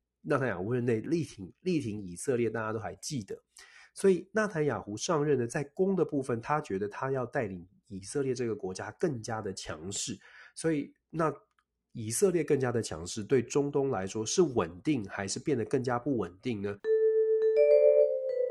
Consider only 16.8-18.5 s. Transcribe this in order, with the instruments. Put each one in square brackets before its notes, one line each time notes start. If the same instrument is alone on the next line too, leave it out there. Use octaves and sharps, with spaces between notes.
[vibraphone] A4
A4
D5
C5
C5
B4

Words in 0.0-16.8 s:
纳坦雅胡任内力挺力挺以色列，大家都还记得。所以纳坦雅胡上任的在攻的部分，他觉得他要带领以色列这个国家更加的强势。所以那。以色列更加的强势，对中东来说是稳定还是变得更加不稳定呢？